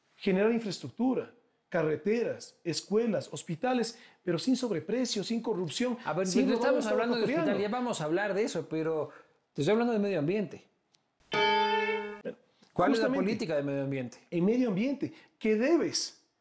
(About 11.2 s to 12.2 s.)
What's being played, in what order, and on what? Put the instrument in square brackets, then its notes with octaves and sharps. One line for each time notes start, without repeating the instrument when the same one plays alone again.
[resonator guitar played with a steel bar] G#3 [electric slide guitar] A4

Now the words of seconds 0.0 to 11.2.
generar infraestructura, carreteras, escuelas, hospitales, pero sin sobreprecio, sin corrupción. A ver, sin estamos hablando de hospital, ya vamos a hablar de eso, pero te estoy hablando de medio ambiente.